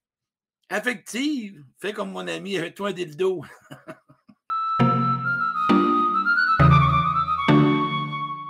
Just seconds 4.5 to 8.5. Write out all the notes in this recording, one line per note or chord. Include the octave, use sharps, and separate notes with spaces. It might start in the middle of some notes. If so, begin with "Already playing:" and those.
Already playing: E6
C3 F3 A#3
F6
E6
D#6
G3 A#3 D4 F4
E6
F6
F#6
E6
E2 C#3 E3 D#6
D6
C#6
D#6
D6
D#6
E6
D#6
C#6
D3 F3 A3 D4 F#4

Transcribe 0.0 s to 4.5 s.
affective, fais comme mon ami, avec toi un dildo.